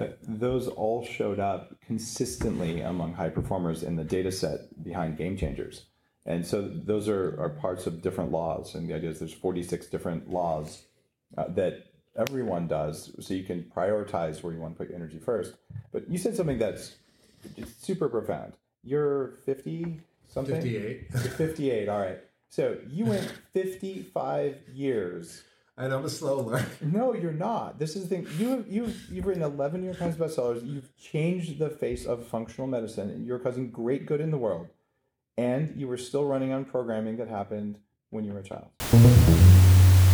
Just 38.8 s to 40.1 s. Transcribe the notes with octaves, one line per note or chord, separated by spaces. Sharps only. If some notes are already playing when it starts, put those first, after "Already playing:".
A#2
B2
E2
E2
F#2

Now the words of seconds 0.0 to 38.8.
those all showed up consistently among high performers in the data set behind game changers and so those are, are parts of different laws. And the idea is there's 46 different laws uh, that everyone does, so you can prioritize where you want to put your energy first. But you said something that's super profound. You're 50 something? 58. You're 58, all right. So you went 55 years. And I'm a slow learner. No, you're not. This is the thing. You you've you've written 11 New York Times bestsellers. You've changed the face of functional medicine. You're causing great good in the world, and you were still running on programming that happened when you were a child.